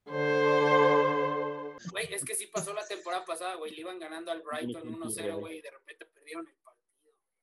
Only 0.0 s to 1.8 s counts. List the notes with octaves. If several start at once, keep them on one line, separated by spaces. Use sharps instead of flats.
D3 C5